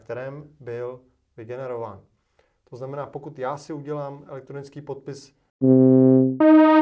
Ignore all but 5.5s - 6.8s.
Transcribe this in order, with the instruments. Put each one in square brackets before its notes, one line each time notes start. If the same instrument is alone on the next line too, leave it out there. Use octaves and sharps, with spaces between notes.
[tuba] C3
[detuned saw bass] D#4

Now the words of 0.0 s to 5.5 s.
kterém byl vygenerován. To znamená, pokud já si udělám elektronický podpis